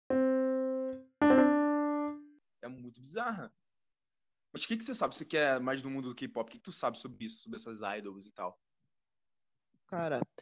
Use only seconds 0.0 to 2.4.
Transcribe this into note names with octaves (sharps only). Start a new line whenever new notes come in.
C4
D4
C4
D4